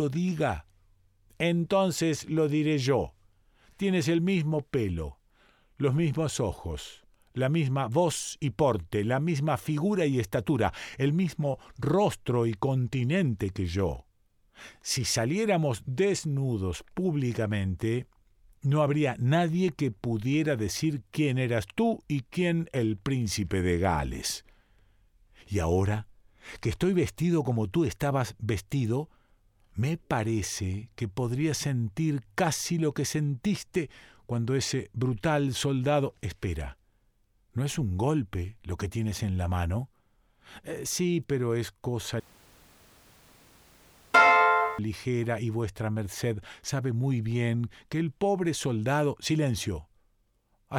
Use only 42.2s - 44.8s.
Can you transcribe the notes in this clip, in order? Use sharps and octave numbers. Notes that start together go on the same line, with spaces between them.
A4 C5 D#5 F5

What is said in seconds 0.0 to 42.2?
lo diga. Entonces lo diré yo. Tienes el mismo pelo, los mismos ojos, la misma voz y porte, la misma figura y estatura, el mismo rostro y continente que yo. Si saliéramos desnudos públicamente, no habría nadie que pudiera decir quién eras tú y quién el príncipe de Gales. Y ahora, que estoy vestido como tú estabas vestido, me parece que podría sentir casi lo que sentiste cuando ese brutal soldado... Espera, ¿no es un golpe lo que tienes en la mano? Eh, sí, pero es cosa